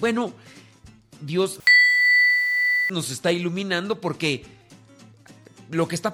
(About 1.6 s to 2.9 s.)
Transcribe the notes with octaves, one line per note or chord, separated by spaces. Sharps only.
B6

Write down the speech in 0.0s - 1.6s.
bueno, Dios